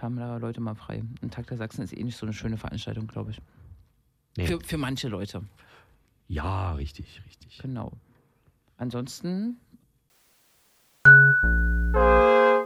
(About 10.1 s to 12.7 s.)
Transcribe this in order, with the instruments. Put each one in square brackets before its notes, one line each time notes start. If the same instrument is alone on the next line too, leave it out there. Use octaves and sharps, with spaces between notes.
[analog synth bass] C#3 [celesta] F#6
[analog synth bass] A#1
[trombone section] A#3 G#4 C5